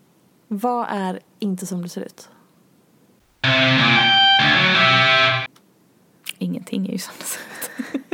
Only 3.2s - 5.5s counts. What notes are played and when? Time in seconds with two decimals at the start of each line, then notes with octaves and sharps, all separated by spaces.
3.44 C3
3.78 A#2
3.96 G5
4.40 D2
4.55 F#3
4.75 G4 E5